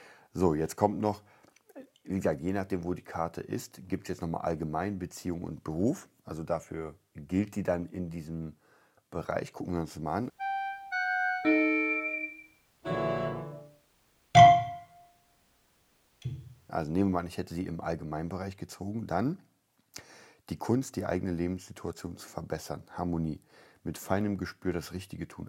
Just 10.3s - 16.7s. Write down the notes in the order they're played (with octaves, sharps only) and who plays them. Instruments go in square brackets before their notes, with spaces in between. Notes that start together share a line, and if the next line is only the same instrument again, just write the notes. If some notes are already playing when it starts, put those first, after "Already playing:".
[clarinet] G5
[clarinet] F#5 [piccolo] G6
[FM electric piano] D#4 [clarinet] A4 [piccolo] D7
[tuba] A#1 [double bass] D3 E3 [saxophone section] F#3 E4 [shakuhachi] D5
[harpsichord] F5 B5 C6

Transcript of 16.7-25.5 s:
Also nehmen wir mal, ich hätte sie im Allgemeinbereich gezogen. Dann die Kunst, die eigene Lebenssituation zu verbessern. Harmonie. Mit feinem Gespür das Richtige tun.